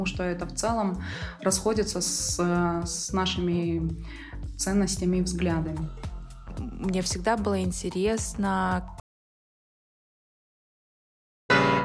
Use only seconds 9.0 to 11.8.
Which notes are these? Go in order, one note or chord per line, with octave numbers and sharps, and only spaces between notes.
A#1 C#3 G3 B4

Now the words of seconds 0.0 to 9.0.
что это в целом расходится с, с нашими ценностями и взглядами. Мне всегда было интересно,